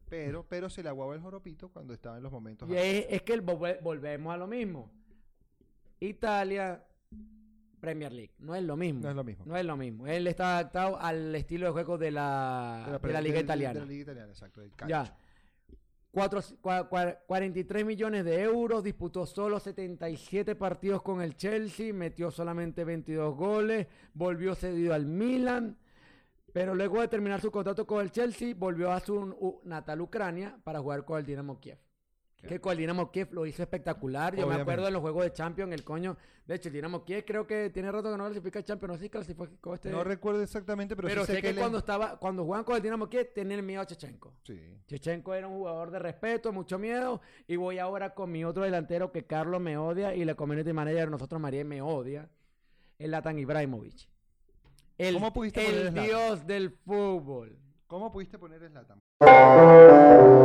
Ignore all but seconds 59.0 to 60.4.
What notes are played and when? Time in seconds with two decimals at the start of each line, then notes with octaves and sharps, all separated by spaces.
59.20 D3
59.26 C3 C5 G5 C6
59.56 E3
59.87 D3
60.09 B2
60.17 C3